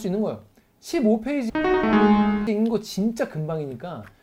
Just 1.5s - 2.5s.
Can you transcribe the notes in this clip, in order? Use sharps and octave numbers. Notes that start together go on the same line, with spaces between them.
D#4
F#4
D#4
A3
G#3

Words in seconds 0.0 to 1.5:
수 있는 거예요. 15페이지